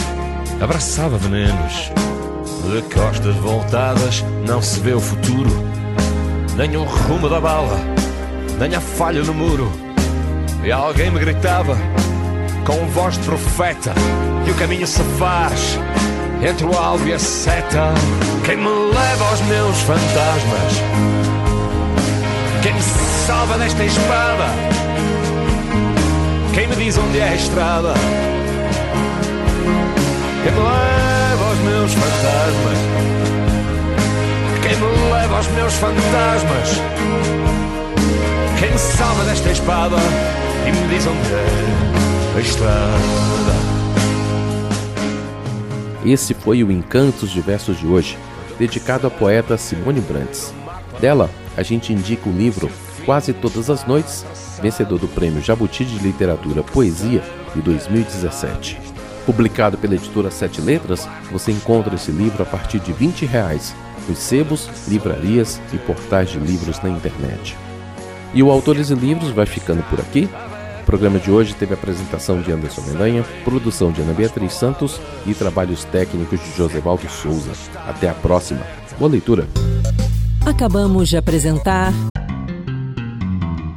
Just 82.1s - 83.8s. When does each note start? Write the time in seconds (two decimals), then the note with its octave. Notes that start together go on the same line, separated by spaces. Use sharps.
82.15 G1
82.29 C2
82.48 F3
82.67 C3
82.97 A#2
83.21 F#2
83.41 E2
83.58 D#2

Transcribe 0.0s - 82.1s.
abraçava venenos. De costas voltadas não se vê o futuro, nem o rumo da bala, nem a falha no muro. E alguém me gritava, com voz de profeta, que o caminho se faz entre o alvo e a seta. Quem me leva aos meus fantasmas? Quem me salva desta espada? Quem me diz onde é a estrada? Quem me leva aos meus fantasmas? Quem me leva aos meus fantasmas? Quem me salva desta espada e me diz onde é a estrada? Esse foi o Encantos de Versos de hoje, dedicado à poeta Simone Brantes. Dela, a gente indica o livro Quase Todas as Noites, vencedor do Prêmio Jabuti de Literatura Poesia de 2017. Publicado pela editora Sete Letras, você encontra esse livro a partir de 20 reais, nos sebos, livrarias e portais de livros na internet. E o Autores e Livros vai ficando por aqui. O programa de hoje teve a apresentação de Anderson Mendanha, produção de Ana Beatriz Santos e trabalhos técnicos de Josevaldo Souza. Até a próxima. Boa leitura. Acabamos de apresentar